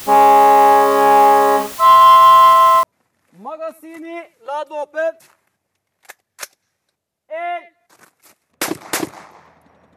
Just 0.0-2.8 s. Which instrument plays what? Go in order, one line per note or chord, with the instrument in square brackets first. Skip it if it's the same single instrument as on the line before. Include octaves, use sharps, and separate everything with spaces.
[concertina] G#3 C#4
[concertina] E5 [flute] C6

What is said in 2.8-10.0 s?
Magasini, lad våpen. En.